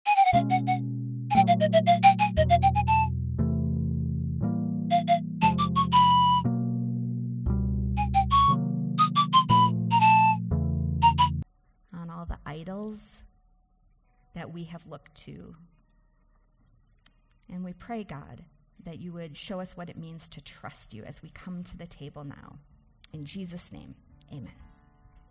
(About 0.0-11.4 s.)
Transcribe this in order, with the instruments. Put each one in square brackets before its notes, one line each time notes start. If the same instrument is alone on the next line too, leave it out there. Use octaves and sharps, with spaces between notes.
[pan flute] G#5
G5
F#5
[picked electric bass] B2 G#3 C#4 [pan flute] F5
[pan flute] F#5
F#5
G#5
[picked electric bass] A#2 F#3 A3 [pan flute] G5
[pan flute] F5
D#5
E5
F5
G5
G#5
[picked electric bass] E2 B2 F#3 [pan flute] D#5
[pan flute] F5
G5
G#5
A5
[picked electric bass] E2 C3 E3 A3
A2 E3 G3 A#3
[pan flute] F5
F5
[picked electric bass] E2 C3 F3 G#3 [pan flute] A5
[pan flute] D6
C#6
B5
[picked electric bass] B2 F#3 A#3
C#2 B2 G3
[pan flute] G#5
G5
C#6
[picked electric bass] C3 D#3 F#3 A#3
[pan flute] D#6
D6
C6
[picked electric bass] A#2 F3 A3 [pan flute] B5
[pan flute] A#5
A5
[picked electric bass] E2 C#3 E3 A3
[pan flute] A#5
B5